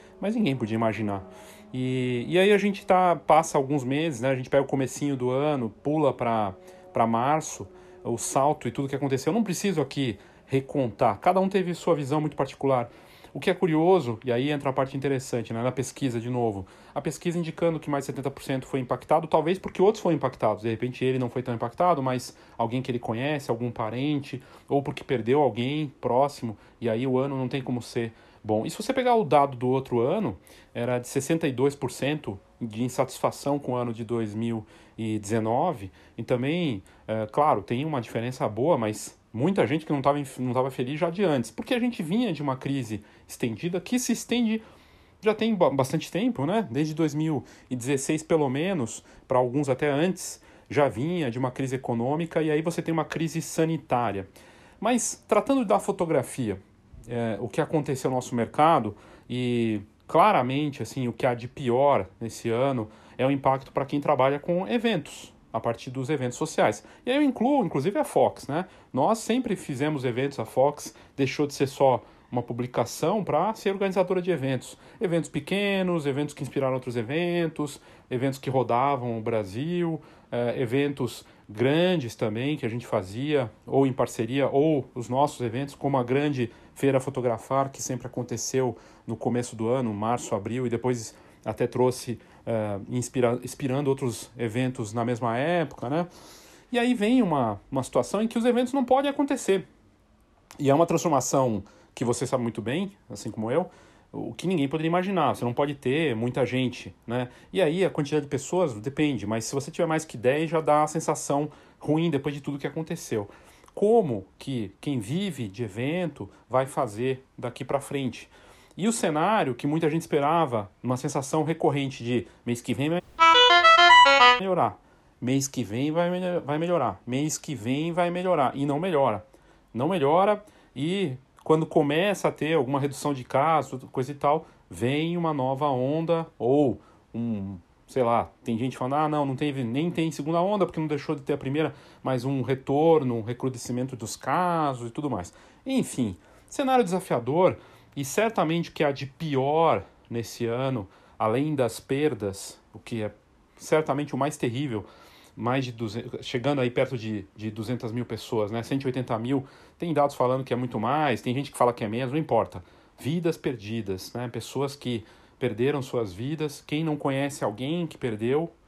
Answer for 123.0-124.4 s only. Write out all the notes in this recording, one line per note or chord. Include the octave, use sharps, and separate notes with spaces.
E4
B4
F4
E5
F4
B5
C#4
B3